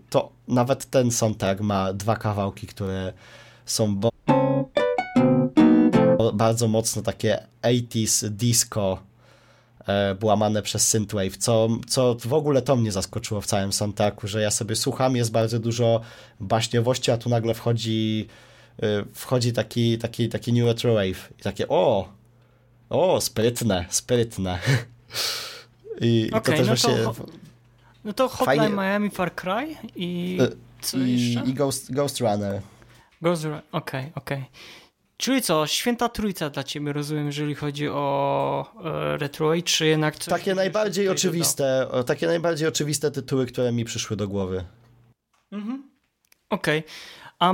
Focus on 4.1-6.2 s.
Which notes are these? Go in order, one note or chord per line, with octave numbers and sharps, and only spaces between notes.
C#2 C4 C#4 A5
B4 D5
F#5
D2 B2 C4
F#3 A#3 B3 D#4
A2 C3 F3 A3 C4 A4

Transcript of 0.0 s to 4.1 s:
to nawet ten soundtrack ma dwa kawałki, które są